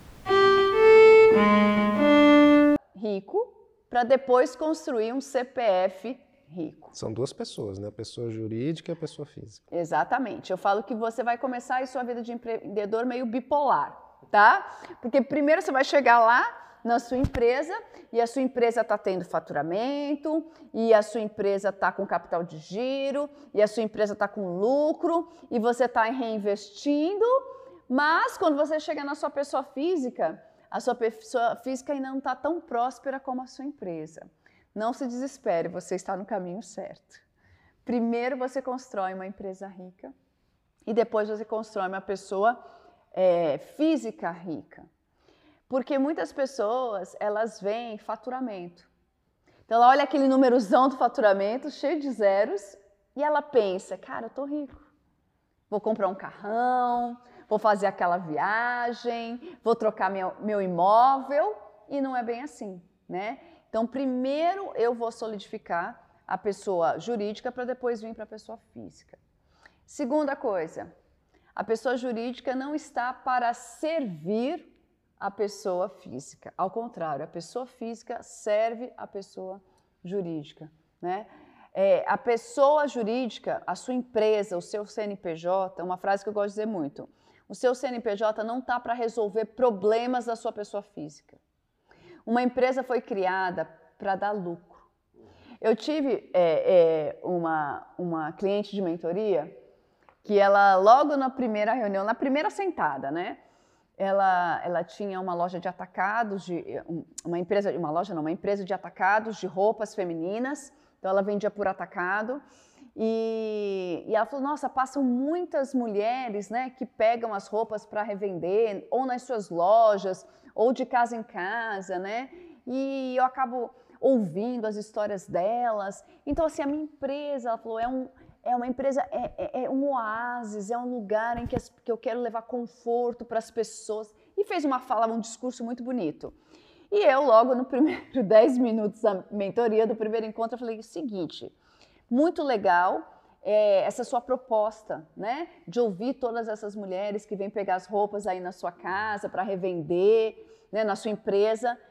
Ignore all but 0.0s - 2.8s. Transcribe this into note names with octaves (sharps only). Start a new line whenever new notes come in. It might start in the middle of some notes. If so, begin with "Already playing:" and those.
G4
A4
G#3
D4